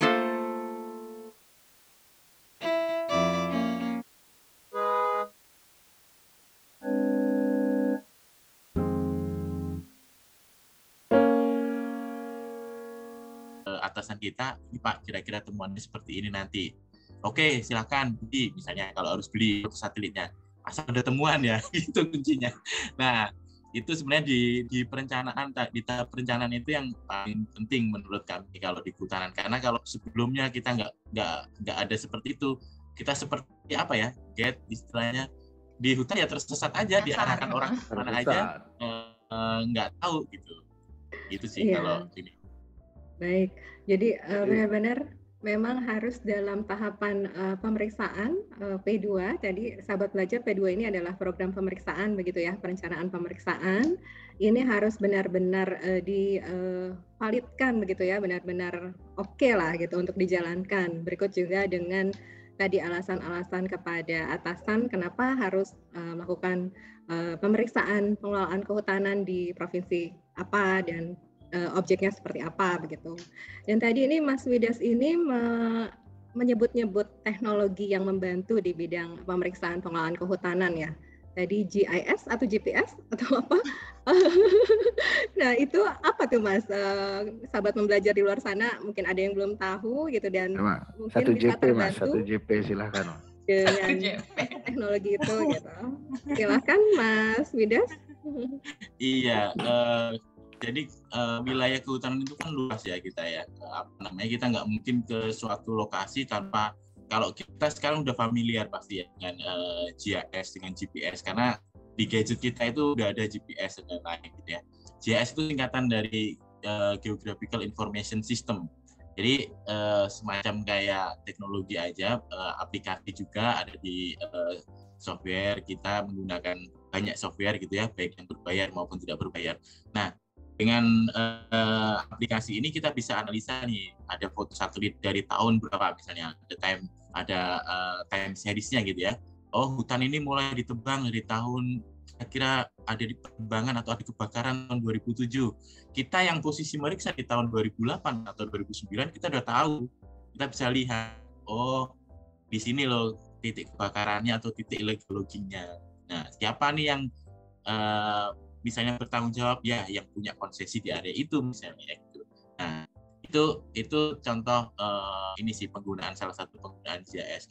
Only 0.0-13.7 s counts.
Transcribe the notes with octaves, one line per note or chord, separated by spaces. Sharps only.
A3 A#3 F4 A4 C5
E4
F2 E4 D5
A#3 C#4
G#3 G#4 B4
G#3 C4 D4 B4 C#5
F2 D#3 G#3 C4
A#3 C#4